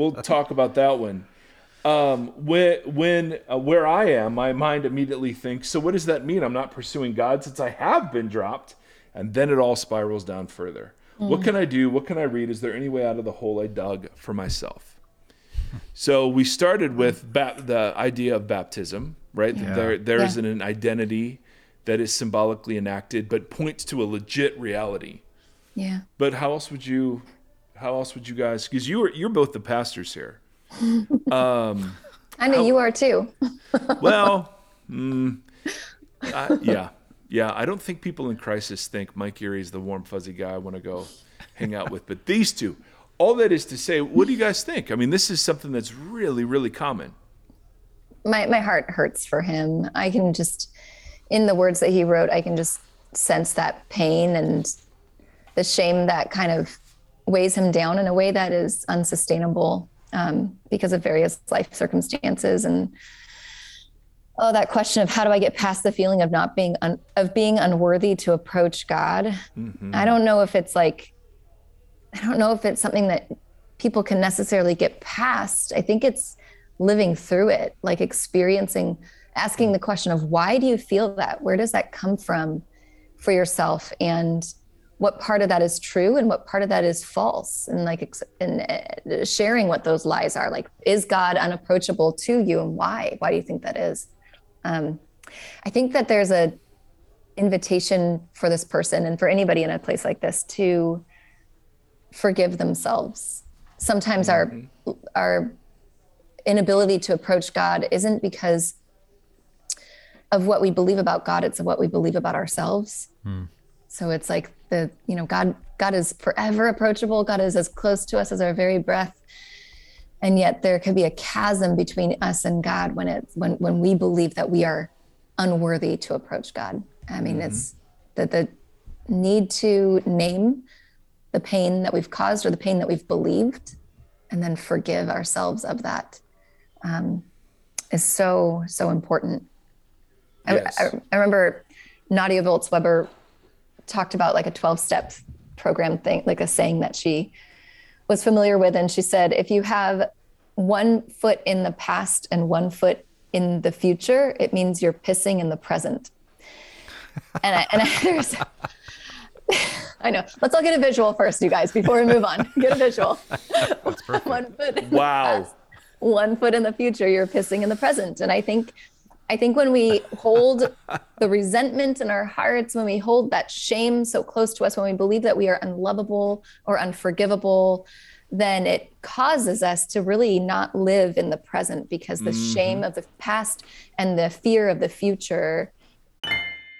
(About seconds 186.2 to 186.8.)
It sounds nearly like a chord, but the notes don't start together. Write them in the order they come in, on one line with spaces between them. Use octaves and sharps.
F#7 A6 C7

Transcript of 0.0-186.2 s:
We'll talk about that one um, when when uh, where I am, my mind immediately thinks, so what does that mean? I'm not pursuing God since I have been dropped, and then it all spirals down further. What can I do? What can I read? Is there any way out of the hole I dug for myself? So we started with ba- the idea of baptism, right? Yeah. There there is Yeah. an identity that is symbolically enacted, but points to a legit reality. Yeah. But how else would you? How else would you guys? Because you are you're both the pastors here. Um, I know you are too. Well, mm, I- yeah, yeah. I don't think people in crisis think Mike Erre is the warm, fuzzy guy I want to go hang out with. But these two, all that is to say, what do you guys think? I mean, this is something that's really, really common. my my heart hurts for him. I can just in the words that he wrote, I can just sense that pain and the shame that kind of weighs him down in a way that is unsustainable um, because of various life circumstances. And oh that question of how do i get past the feeling of not being un- of being unworthy to approach god Mm-hmm. i don't know if it's like i don't know if it's something that people can necessarily get past. I think it's living through it like experiencing asking the question of why do you feel that? Where does that come from for yourself? And what part of that is true and what part of that is false and like and uh, sharing what those lies are like is god unapproachable to you and why? Why do you think that is? Um, i think that there's a invitation for this person and for anybody in a place like this to forgive themselves. Sometimes our our inability to approach god isn't because of what we believe about god it's what we believe about ourselves. So it's like the you know god god is forever approachable. God is as close to us as our very breath. And yet there could be a chasm between us and god when it's when when we believe that we are unworthy to approach god. I mean it's the the need to name the pain that we've caused or the pain that we've believed and then forgive ourselves of that um, is so so important. I- Yes. I, I remember Nadia Bolz-Weber talked about like a 12 step program thing, like a saying that she was familiar with. And she said, if you have one foot in the past and one foot in the future, it means you're pissing in the present. And I, and I, there's, I know. Let's all get a visual first, you guys, before we move on. Get a visual. That's perfect. one foot in the Wow. past, one foot in the future, you're pissing in the present. And I think I think when we hold the resentment in our hearts, when we hold that shame so close to us, when we believe that we are unlovable or unforgivable, then it causes us to really not live in the present because the mm-hmm. shame of the past and the fear of the future